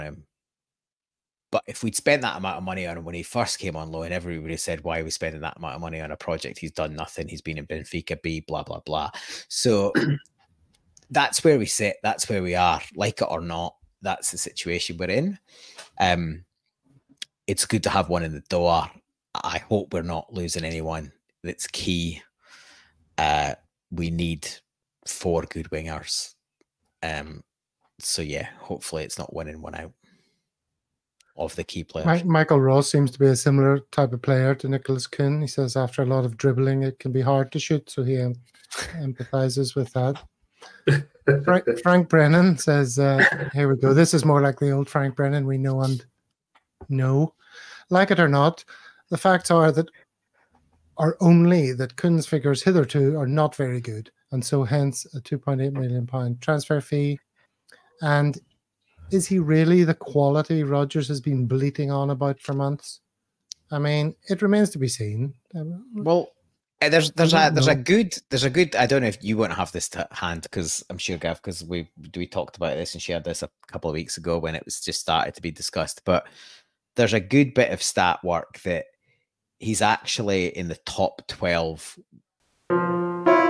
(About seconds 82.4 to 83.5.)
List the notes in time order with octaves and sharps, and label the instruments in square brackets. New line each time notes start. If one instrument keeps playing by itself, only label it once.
[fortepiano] F3
[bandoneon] E4 [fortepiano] F4 C#5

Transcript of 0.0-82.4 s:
him. But if we'd spent that amount of money on him when he first came on loan, everybody said, Why are we spending that amount of money on a project? He's done nothing. He's been in Benfica B, blah, blah, blah. So that's where we sit. That's where we are. Like it or not, that's the situation we're in. Um, it's good to have one in the door. I hope we're not losing anyone that's key. Uh, we need four good wingers. Um, so yeah, hopefully it's not winning one out of the key players. Michael Ross seems to be a similar type of player to Nicholas Kuhn. He says after a lot of dribbling, it can be hard to shoot, so he empathizes with that. Frank, Frank, Brennan says, uh, "Here we go. This is more like the old Frank Brennan we know and know. Like it or not, the facts are that are only that Kuhn's figures hitherto are not very good, and so hence a 2.8 million pound transfer fee. And is he really the quality Rodgers has been bleating on about for months? I mean, it remains to be seen. Um, well, eh, there's there's a there's know. a good there's a good I don't know if you won't have this to hand because I'm sure Gav because we we talked about this and shared this a couple of weeks ago when it was just started to be discussed. But there's a good bit of stat work that he's actually in the top twelve